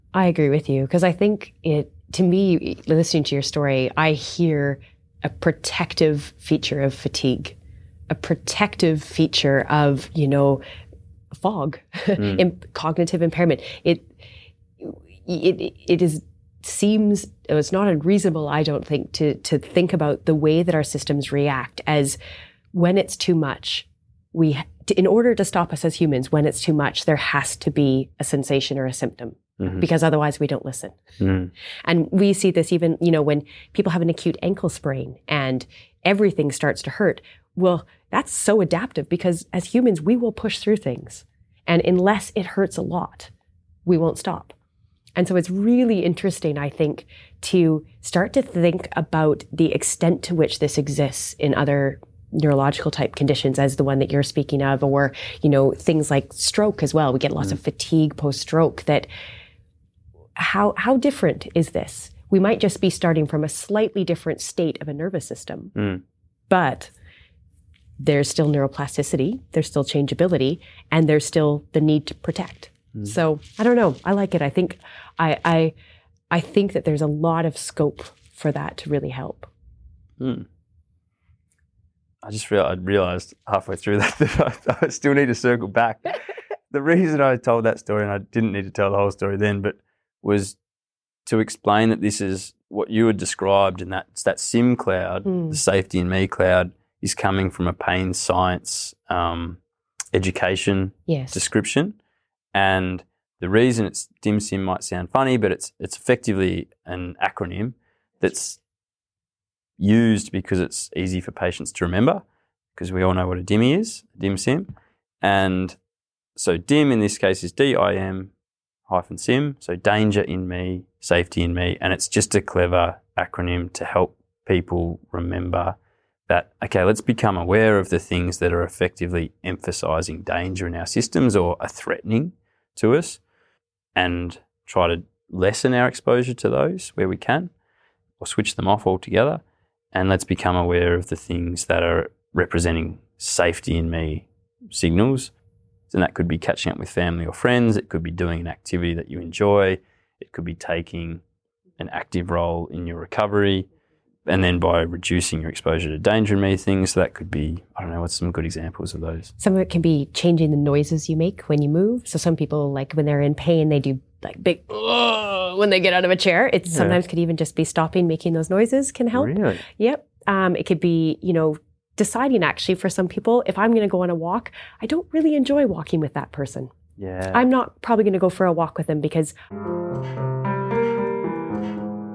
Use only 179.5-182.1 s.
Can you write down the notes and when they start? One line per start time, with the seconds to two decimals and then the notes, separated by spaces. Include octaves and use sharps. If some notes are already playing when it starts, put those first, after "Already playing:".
Already playing: G2 G#3
179.65 F3
179.91 C3
180.17 C3
180.45 G3
180.71 A#3
180.98 G3
181.24 E3
181.50 G#2
181.77 G#2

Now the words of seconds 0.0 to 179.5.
I agree with you because I think it, to me, listening to your story, I hear a protective feature of fatigue, a protective feature of, you know, fog, im- cognitive impairment. It, it, it is seems it's not unreasonable, I don't think, to to think about the way that our systems react as when it's too much. We, to, in order to stop us as humans, when it's too much, there has to be a sensation or a symptom Mhm. because otherwise we don't listen. Mm. And we see this even, you know, when people have an acute ankle sprain and everything starts to hurt. Well, that's so adaptive because as humans, we will push through things. And unless it hurts a lot, we won't stop. And so it's really interesting, I think, to start to think about the extent to which this exists in other neurological type conditions as the one that you're speaking of, or, you know, things like stroke as well. We get lots of fatigue post stroke that how how different is this? We might just be starting from a slightly different state of a nervous system, Mm. but there's still neuroplasticity, there's still changeability, and there's still the need to protect. So I don't know. I like it. I think I I I think that there's a lot of scope for that to really help. Mm. I just real I realized halfway through that that I, I still need to circle back. the reason I told that story, and I didn't need to tell the whole story then, but was to explain that this is what you had described, and that's that sim cloud, Mm. the safety in me cloud, is coming from a pain science um, education Yes. description. And the reason it's DIMSIM might sound funny, but it's it's effectively an acronym that's used because it's easy for patients to remember, because we all know what a DIMI is, DIMSIM. And so DIM in this case is D-I-M hyphen SIM, so danger in me, safety in me, and it's just a clever acronym to help people remember that, okay, let's become aware of the things that are effectively emphasizing danger in our systems or are threatening to us and try to lessen our exposure to those where we can or switch them off altogether. And let's become aware of the things that are representing safety in me signals. And that could be catching up with family or friends. It could be doing an activity that you enjoy. It could be taking an active role in your recovery and then by reducing your exposure to danger and me things, that could be, I don't know, what's some good examples of those? Some of it can be changing the noises you make when you move. So some people, like when they're in pain, they do like big when they get out of a chair. It sometimes could even just be stopping making those noises can help. Really? Yep. Um, it could be, you know, deciding actually for some people, if I'm going to go on a walk, I don't really enjoy walking with that person. Yeah. I'm not probably going to go for a walk with them because